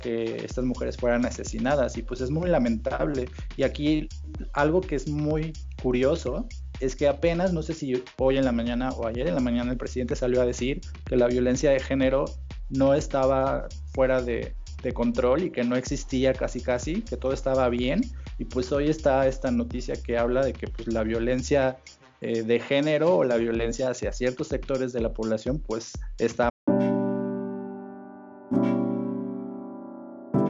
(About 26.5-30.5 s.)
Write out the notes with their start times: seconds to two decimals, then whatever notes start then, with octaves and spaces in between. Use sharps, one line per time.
26.67 B2 G3 D4
28.51 B2 G3 C#4 E4
30.34 D3 G3 B3 E4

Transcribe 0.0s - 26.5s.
que estas mujeres fueran asesinadas. Y pues es muy lamentable. Y aquí algo que es muy curioso es que apenas no sé si hoy en la mañana o ayer en la mañana el presidente salió a decir que la violencia de género no estaba fuera de, de control y que no existía casi casi, que todo estaba bien. Y pues hoy está esta noticia que habla de que pues la violencia eh, de género o la violencia hacia ciertos sectores de la población pues está